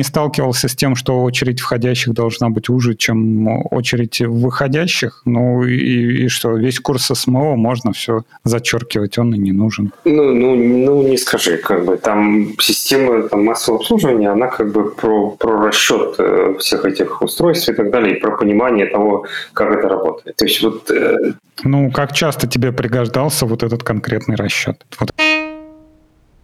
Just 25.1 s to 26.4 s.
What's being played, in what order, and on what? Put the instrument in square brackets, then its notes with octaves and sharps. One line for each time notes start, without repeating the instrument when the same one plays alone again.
[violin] D#4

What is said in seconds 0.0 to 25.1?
сталкивался с тем, что очередь входящих должна быть уже, чем очередь выходящих? Ну, и, и что, весь курс СМО можно все зачеркивать, он и не нужен. Ну, ну, ну не скажи, как бы, там система там, массового обслуживания, она как бы про, про расчет э, всех этих устройств и так далее, и про понимание того, как это работает. То есть вот ну, как часто тебе пригождался вот этот конкретный расчет? Вот